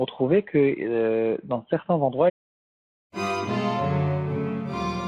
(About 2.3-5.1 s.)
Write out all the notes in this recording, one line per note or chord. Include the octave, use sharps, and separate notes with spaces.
G2 F4 G4 B5 D#6
B2 G3 G#3 F4 A4
F#2 D3 F#3
F#2 C#3 A3
A#1 D#2 F#3 G3 F4 D6